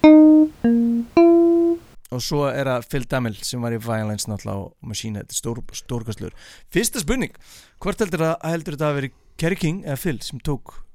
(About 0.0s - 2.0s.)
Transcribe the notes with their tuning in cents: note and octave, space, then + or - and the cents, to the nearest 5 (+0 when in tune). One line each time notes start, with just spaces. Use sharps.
D#4 -15
A#3 +5
E4 +45